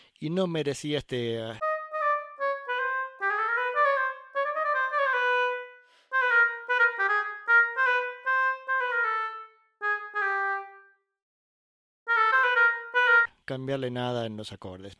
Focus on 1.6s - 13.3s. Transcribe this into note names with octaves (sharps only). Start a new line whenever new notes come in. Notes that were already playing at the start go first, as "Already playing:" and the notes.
D#5
D#5
D5
C#5
B4
C5
G4
G#4
A4
A#4
B4
D5
C#5
C5
C#5
D5
D#5
D5
C5
D5
C#5
C5
B4
C5
B4
A#4
B4
A#4
G4
G#4
A#4
C5
B4
C5
C5
B4
A#4
A4
G#4
G#4
G4
A#4
A4
C5
B4
A#4
B4
A#4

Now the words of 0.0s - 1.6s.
y no merecía este